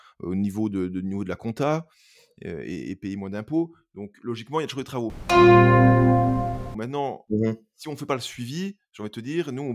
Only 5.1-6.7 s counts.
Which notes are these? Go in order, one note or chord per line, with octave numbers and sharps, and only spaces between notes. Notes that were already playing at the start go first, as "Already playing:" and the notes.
A#2 G3 C4 F4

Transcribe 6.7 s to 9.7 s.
Maintenant, mmh si on fait pas le suivi, j'ai envie de te dire, nous on